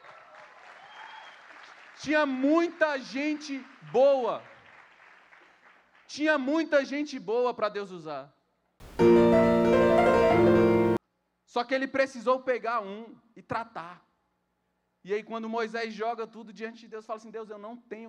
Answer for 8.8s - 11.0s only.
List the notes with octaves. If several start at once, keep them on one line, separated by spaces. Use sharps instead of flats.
A#2 F3 A#4
D5
E5
D5
A#4
C5
D5
E5
F5
C5
A#4
E5
A2 F3 D5 F5
C5
A#4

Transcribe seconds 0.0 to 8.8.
Tinha muita gente boa, tinha muita gente boa para Deus usar,